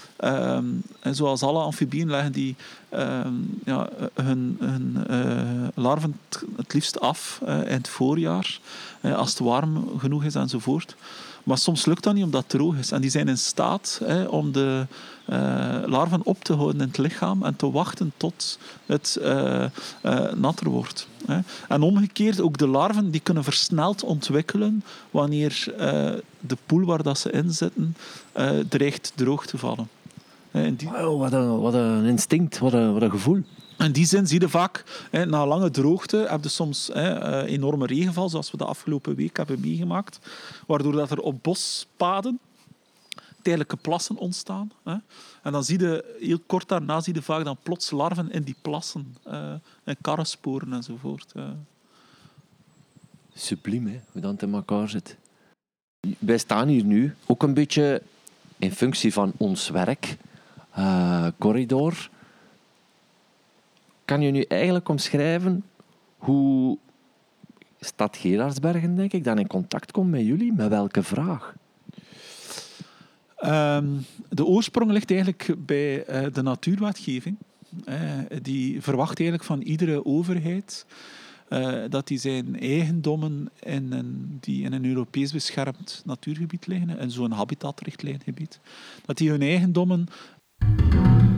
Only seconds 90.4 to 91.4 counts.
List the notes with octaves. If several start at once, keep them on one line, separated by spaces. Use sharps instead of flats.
G#2
D#2 C#3
E2 F#3
A#2 D#3
G3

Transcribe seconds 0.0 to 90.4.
um, zoals alle amfibieën, leggen die um, ja, hun, hun larven het liefst af in het voorjaar, als het warm genoeg is enzovoort. Maar soms lukt dat niet omdat het droog is. En die zijn in staat hè, om de uh, larven op te houden in het lichaam en te wachten tot het uh, uh, natter wordt. Hè. En omgekeerd, ook de larven die kunnen versneld ontwikkelen wanneer de poel waar dat ze in zitten dreigt droog te vallen. Wat, een, wat een instinct, wat een gevoel. In die zin zie je vaak, hè, na lange droogte, heb soms hè, enorme regenval, zoals we de afgelopen week hebben meegemaakt, waardoor dat er op bospaden tijdelijke plassen ontstaan. Hè. En dan zie je, heel kort daarna, zie je vaak dan plots larven in die plassen. Uh, en karrensporen enzovoort. Subliem, hè, hoe dat in elkaar zit. Wij staan hier nu ook een beetje in functie van ons werk. Uh, corridor. Kan je nu eigenlijk omschrijven hoe Stad Gerardsbergen, denk ik, dan in contact komt met jullie? Met welke vraag? Um, de oorsprong ligt eigenlijk bij uh, de natuurwetgeving. Uh, die verwacht eigenlijk van iedere overheid uh, dat die zijn eigendommen in die in een Europees beschermd natuurgebied liggen, in zo'n habitatrichtlijngebied, dat die hun eigendommen